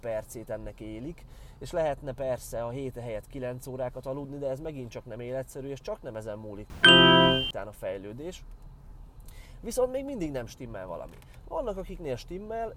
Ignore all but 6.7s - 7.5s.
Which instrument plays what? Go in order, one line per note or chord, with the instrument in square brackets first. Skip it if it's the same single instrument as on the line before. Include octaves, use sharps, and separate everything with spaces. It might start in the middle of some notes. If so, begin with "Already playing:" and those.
[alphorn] C3 [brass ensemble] F3 E4 [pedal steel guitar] D#6 G6 [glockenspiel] F7 G7